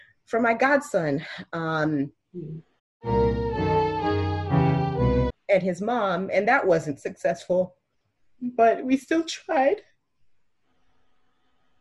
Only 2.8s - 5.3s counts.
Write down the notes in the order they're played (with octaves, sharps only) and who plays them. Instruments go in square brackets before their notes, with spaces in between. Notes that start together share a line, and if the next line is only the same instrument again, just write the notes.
[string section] C2 A#2 A#4
F#2 D#3 A4
F#2 D#3 G#4
E2 C#3 E3 G4
C2 B2 B4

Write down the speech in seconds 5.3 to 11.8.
and his mom, and that wasn't successful. But we still tried.